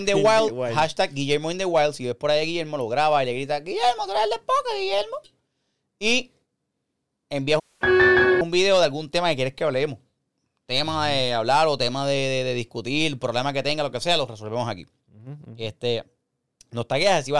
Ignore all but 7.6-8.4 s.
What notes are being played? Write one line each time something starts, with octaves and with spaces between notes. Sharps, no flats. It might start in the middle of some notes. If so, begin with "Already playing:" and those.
F#4 G#6
A6
G#6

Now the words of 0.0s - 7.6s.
in the In the Wild, hashtag Guillermo in the Wild. Si ves por ahí a Guillermo, lo graba y le grita, Guillermo, tú eres el de poca, Guillermo. Y envías